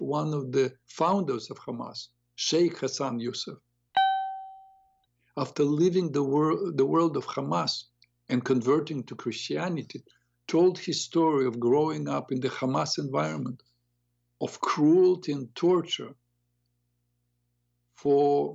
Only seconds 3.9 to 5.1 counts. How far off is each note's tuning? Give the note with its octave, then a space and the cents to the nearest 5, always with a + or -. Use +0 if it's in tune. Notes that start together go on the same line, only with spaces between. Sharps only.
G5 -30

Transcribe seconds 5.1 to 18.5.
After leaving the, wor- the world of Hamas and converting to Christianity, told his story of growing up in the Hamas environment, of cruelty and torture for